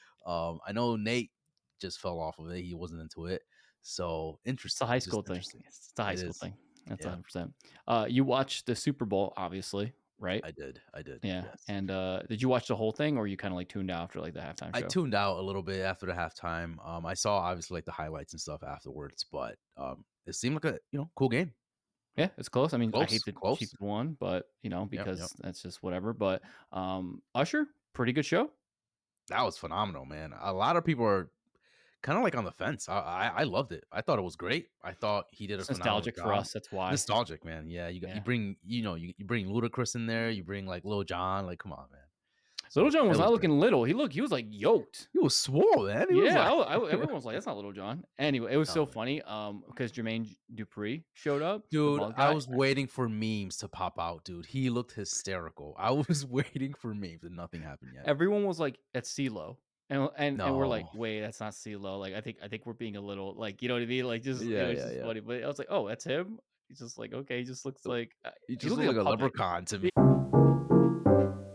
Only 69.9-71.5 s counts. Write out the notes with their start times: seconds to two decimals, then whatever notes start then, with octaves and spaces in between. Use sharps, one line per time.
69.96 C#2 C3 G3
70.33 C#2 C#3 E3 A#3
70.70 C#3 F3 A#3 E4
71.06 G2 G3 C#4 G4 C5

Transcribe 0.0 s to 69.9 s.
Um I know Nate just fell off of it. He wasn't into it. So It's interesting. a high school thing. It's the high It school is. thing. That's Yeah. 100. percent Uh, you watched the Super Bowl, obviously, right? I did. I did. yeah. yes. And uh, did you watch the whole thing, or you kind of like tuned out after like the halftime I tuned out a little bit after the halftime. Um, I saw obviously like the highlights and stuff afterwards, but um, it seemed like a you know cool game. Yeah, it's close. I mean, I hate the close. Chiefs won, but you know yep. because that's just whatever. But um, Usher, pretty good show. That was phenomenal, man. A lot of people are kind of like on the fence. I, I I loved it. I thought it was great. I thought he did a nostalgic for us. That's why. Nostalgic, man. Yeah, you got Yeah. you bring you know you, you bring Ludacris in there. You bring like Lil Jon. Like, come on, man. Lil Jon was not was looking little. He looked. He was like yoked. He was swole, man. He was yeah, like- I, I- everyone was like, "That's not Lil Jon." Anyway, it was so No. funny um because Jermaine Dupri showed up. Dude, I was waiting for memes to pop out, dude. He looked hysterical. I was waiting for memes and nothing happened yet. Everyone was like, "That's CeeLo," and and and we're like, "Wait, that's not CeeLo." Like, I think I think we're being a little like, you know what I mean? Like, just Yeah, it was yeah, just yeah. funny. But I was like, "Oh, that's him." He's just like, okay, he just looks like uh, He just looks like a puppet. leprechaun to me.